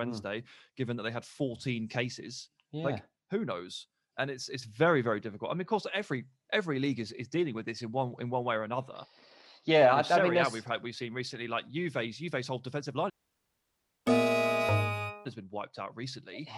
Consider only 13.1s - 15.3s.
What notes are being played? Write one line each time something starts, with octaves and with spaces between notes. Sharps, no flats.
A#2 G#3 B3 E5 D#6
G#2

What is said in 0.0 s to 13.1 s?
Wednesday, mm. given that they had 14 cases. Yeah. Like who knows? And it's it's very very difficult. I mean, of course, every every league is, is dealing with this in one in one way or another. Yeah, I, I mean, we've had we've seen recently like Juve's Juve's whole defensive line